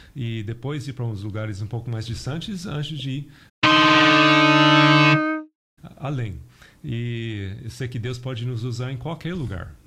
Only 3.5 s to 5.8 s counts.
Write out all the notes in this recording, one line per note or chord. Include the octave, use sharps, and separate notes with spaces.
D3 D#4 C6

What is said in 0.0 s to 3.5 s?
e depois ir para uns lugares um pouco mais distantes antes de ir